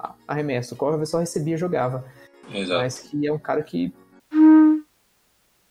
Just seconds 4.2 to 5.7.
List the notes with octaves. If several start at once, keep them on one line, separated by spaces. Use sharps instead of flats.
D#4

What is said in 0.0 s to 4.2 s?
arremessa. O Corver só recebia e jogava. Exato. Mas que é um cara que